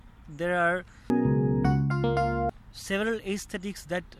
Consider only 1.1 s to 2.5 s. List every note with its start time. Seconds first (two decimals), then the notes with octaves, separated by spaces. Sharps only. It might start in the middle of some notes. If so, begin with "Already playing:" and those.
Already playing: B2 F#3 C#4 G#4 A#4 G#5 A#5
1.25 C#2
1.64 C#2 F#4 F#5
1.90 F4 F5
2.04 A#3
2.17 F4 F5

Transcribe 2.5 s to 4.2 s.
several aesthetics that